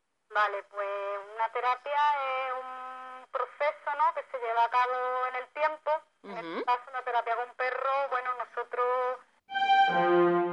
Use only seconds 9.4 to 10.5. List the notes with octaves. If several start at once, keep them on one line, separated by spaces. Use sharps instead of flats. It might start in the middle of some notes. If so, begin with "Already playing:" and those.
G5
F3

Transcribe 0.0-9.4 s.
Vale, pues una terapia es un proceso ¿no? que se lleva a cabo en el tiempo. En este caso, una terapia con perro, bueno, nosotros